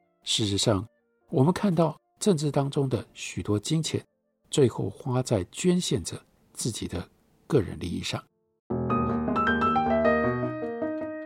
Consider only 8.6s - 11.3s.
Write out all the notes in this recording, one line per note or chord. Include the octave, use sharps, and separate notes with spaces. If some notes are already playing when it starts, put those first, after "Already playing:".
E1
D#2 D#6
D#2
G#3
E6
D#2 G6
D#2 E6
G5
D#2 E5
A#3 D#5
B2
D#4
A#3
D#4
D#4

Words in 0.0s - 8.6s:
事实上，我们看到政治当中的许多金钱。最后花在捐献者自己的个人利益上，